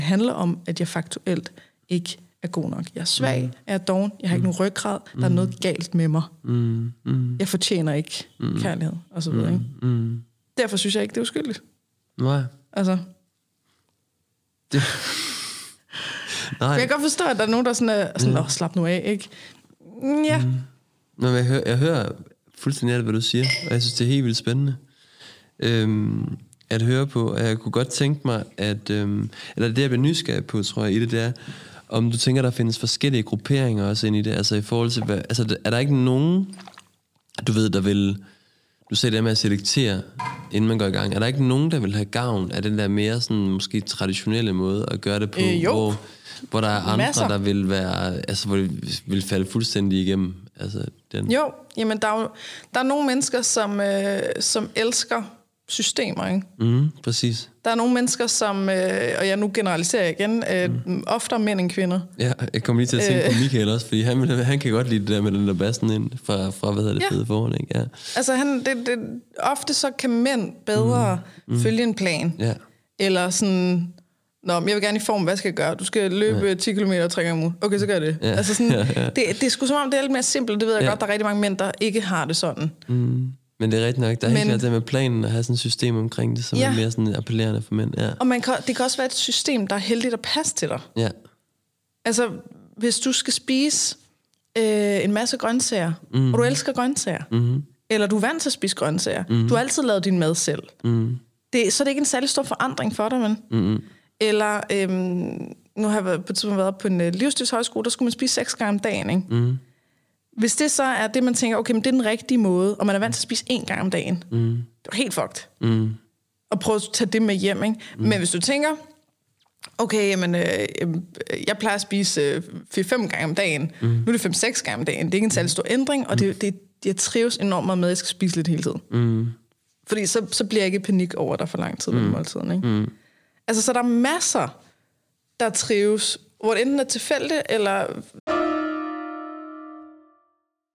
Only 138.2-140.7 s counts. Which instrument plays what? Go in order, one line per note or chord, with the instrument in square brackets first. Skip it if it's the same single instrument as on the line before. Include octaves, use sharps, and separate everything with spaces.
[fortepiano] D#4 F4 D5 E5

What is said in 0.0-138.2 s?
Det handler om, at jeg faktuelt ikke er god nok. Jeg er svag, mm. jeg er doven, jeg har ikke mm. nogen ryggrad, der er noget galt med mig. Mm. Mm. Jeg fortjener ikke mm. kærlighed, og så videre. Ikke? Mm. Derfor synes jeg ikke, det er uskyldigt. Nej. Altså. Det... Nej. Men jeg kan godt forstå, at der er nogen, der sådan er sådan, mm. slap nu af, ikke? Ja. Mm. Nå, men jeg, hører, jeg hører fuldstændig alt, hvad du siger, og jeg synes, det er helt vildt spændende. Øhm, at høre på, og jeg kunne godt tænke mig, at, øhm, eller det jeg bliver nysgerrig på, tror jeg, i det der, om du tænker, der findes forskellige grupperinger også ind i det, altså i forhold til, hvad, altså er der ikke nogen, du ved, der vil, du siger det med at selektere, inden man går i gang, er der ikke nogen, der vil have gavn af den der mere sådan, måske traditionelle måde at gøre det på, øh, jo. hvor, hvor der er andre, Masser. der vil være, altså hvor det vil falde fuldstændig igennem, altså den. Jo, jamen der er, jo, der er nogle mennesker, som, øh, som elsker systemer, ikke? Mm, præcis. Der er nogle mennesker, som, øh, og jeg nu generaliserer jeg igen, øh, mm. oftere mænd end kvinder. Ja, jeg kommer lige til at tænke på Michael også, fordi han, han kan godt lide det der med den der bassen ind fra, fra hvad hedder det, Ja. fede forhold, ikke? Ja. Altså, han, det, det, ofte så kan mænd bedre mm. Mm. følge en plan. Ja. Eller sådan, Nå, men jeg vil gerne i form, hvad skal jeg gøre? Du skal løbe ja. 10 km tre gange om ugen. Okay, så gør jeg det. Ja. Altså sådan, Ja, ja. det, det er sgu som om, det er lidt mere simpelt. Det ved jeg Ja. godt, der er rigtig mange mænd, der ikke har det sådan. Mm. Men det er rigtigt nok, der er helt Men- klart det med planen at have sådan et system omkring det, som Ja. er mere sådan appellerende for mænd. Ja. Og man kan, det kan også være et system, der er heldigt at passe til dig. Ja. Altså, hvis du skal spise øh, en masse grøntsager, mm. og du elsker grøntsager, mm. eller du er vant til at spise grøntsager, mm. du har altid lavet din mad selv, Mm. det, så er det ikke en særlig stor forandring for dig, men. Mm. Eller, øhm, nu har jeg på et tidspunkt været på en øh, livsstilshøjskole, der skulle man spise seks gange om dagen, ikke? Mm. Hvis det så er det, man tænker, okay, men det er den rigtige måde, og man er vant til at spise én gang om dagen, Mm. det var helt fucked. Mm. Og prøve at tage det med hjem, ikke? Mm. Men hvis du tænker, okay, jamen, øh, jeg plejer at spise øh, 4-5 gange om dagen, mm. nu er det 5-6 gange om dagen, det er ikke en særlig stor ændring, og det, det, jeg trives enormt meget med, at jeg skal spise lidt hele tiden. Mm. Fordi så, så bliver jeg ikke i panik over, er for lang tid mellem måltiden, ikke? Mm. Altså, så der er masser, der trives, hvor det enten er tilfældigt, eller